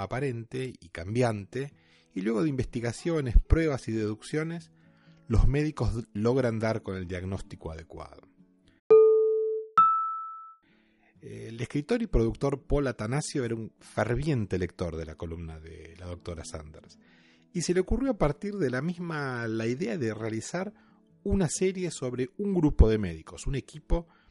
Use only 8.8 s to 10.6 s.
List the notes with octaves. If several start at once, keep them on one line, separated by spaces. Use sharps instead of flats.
A4
E6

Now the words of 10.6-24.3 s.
El escritor y productor Paul Atanasio era un ferviente lector de la columna de la doctora Sanders, y se le ocurrió a partir de la misma la idea de realizar una serie sobre un grupo de médicos, un equipo